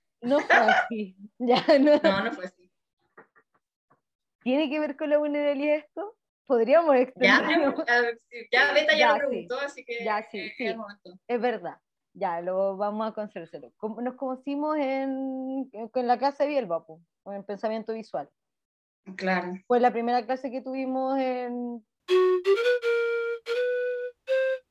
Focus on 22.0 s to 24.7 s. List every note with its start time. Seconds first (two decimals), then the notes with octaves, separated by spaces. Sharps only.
22.09 F#4
22.45 G4
22.55 A#4
22.63 B4
22.82 A#4
23.47 A#4
23.55 B4
24.28 C5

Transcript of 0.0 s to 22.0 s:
No fue así. Ya, no. no no fue así ¿Tiene que ver con la vulnerabilidad esto? Podríamos Ya, sí, ya Beta ya, Ya, lo sí. preguntó, así que Ya, sí, eh, sí. es verdad. Ya, lo vamos a conocérselo. Como- Nos conocimos en, en la casa de Bielba, en pensamiento visual. Claro. Fue la primera clase que tuvimos en,